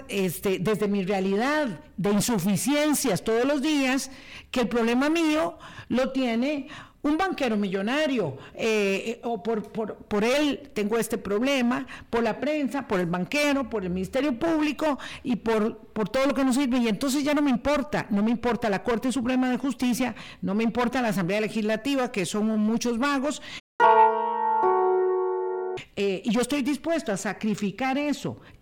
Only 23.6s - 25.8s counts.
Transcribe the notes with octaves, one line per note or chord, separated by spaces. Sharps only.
A3 A4 A#4
F#4